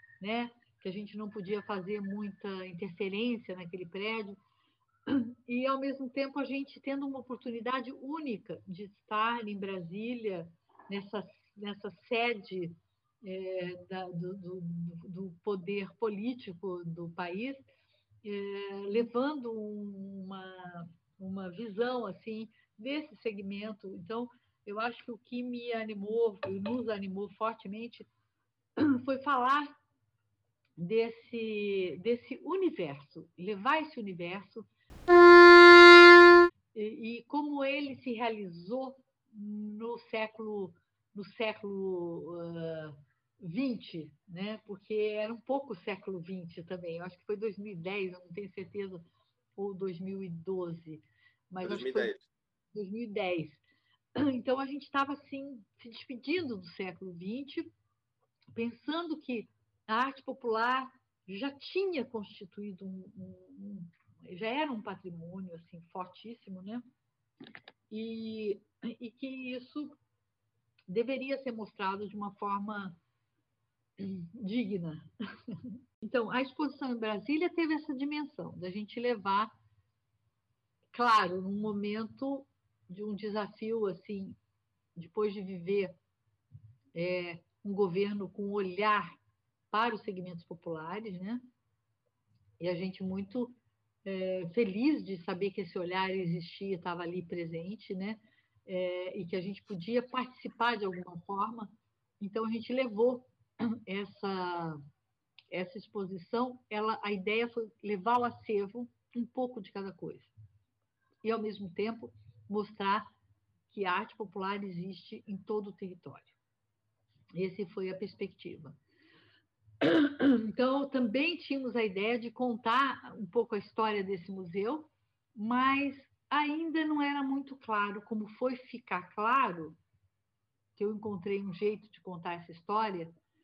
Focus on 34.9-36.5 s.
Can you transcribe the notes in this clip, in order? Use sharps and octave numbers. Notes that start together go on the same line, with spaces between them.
F4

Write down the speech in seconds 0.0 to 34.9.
né? que a gente não podia fazer muita interferência naquele prédio e, ao mesmo tempo, a gente tendo uma oportunidade única de estar em Brasília, nessa, nessa sede é, da, do, do, do, poder político do país, é, levando uma, uma visão assim desse segmento. Então, eu acho que o que me animou, nos animou fortemente, foi falar desse, desse universo, levar esse universo